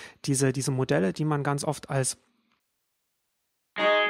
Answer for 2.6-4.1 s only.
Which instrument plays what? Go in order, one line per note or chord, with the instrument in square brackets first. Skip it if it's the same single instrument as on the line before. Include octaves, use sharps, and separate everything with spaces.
[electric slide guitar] G#3 [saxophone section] D#4 F#4 D#5